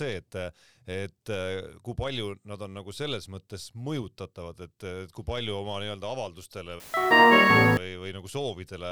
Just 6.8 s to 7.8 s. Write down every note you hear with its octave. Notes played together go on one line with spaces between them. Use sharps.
F#4 E5
A#3 D#4 F4 A#5
G3 C#5
A1 B3 A4